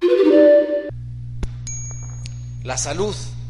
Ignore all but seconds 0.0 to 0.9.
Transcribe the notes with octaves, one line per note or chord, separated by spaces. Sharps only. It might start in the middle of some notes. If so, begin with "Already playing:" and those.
F4
B4
G4
D#4
D5